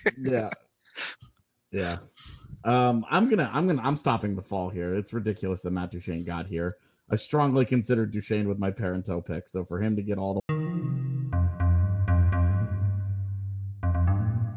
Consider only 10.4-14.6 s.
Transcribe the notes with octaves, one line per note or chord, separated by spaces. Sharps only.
D#3
F3
C3
F2
F2
G2
F2
F2
G2
A2
G2
F2
F2
G2
A2
A#2